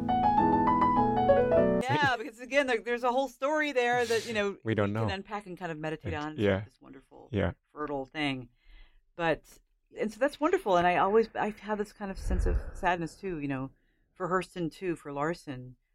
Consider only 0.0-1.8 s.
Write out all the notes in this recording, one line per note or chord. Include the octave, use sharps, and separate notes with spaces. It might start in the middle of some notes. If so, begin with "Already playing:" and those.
Already playing: A2 E3 B3
F#5
G#5
G#2 E3 G#3 B3 A5
A5
B5
B5
E2 B2 A3 G#5
F#5
C#5
B4
E5
B2 F#3 A3 D5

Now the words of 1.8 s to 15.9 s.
yeah, because again, there, there's a whole story there that you know We don't know. can unpack and kind of meditate on. It's Yeah. this wonderful, Yeah. fertile thing. But and so that's wonderful, and I always I have this kind of sense of sadness too. You know, for Hurston too, for Larsen.